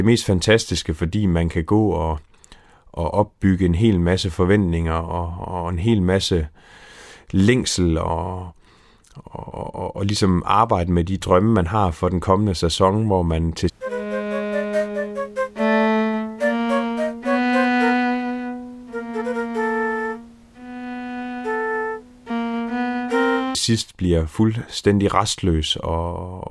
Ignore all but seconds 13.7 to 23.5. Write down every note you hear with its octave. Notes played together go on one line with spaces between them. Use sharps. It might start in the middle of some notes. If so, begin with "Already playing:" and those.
C5
G#3 B4
C5
C#5
D5
D#5
D5
C#5
C5
A3 D5
A#3 D5
C#5
D#5
B3 C#5
C5
A#4
A#3 A#4
A4
B4
A#4
A4
B3
A4
A#3
B3
C4 A#4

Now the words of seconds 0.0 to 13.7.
mest fantastiske, fordi man kan gå og, og opbygge en hel masse forventninger og, og en hel masse længsel og, og, og, og ligesom arbejde med de drømme, man har for den kommende sæson, hvor man til